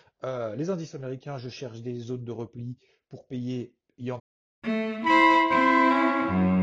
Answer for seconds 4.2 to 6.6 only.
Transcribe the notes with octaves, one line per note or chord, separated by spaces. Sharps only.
A3
E4 C5 B5
C4 E4 C5
C#4
F#2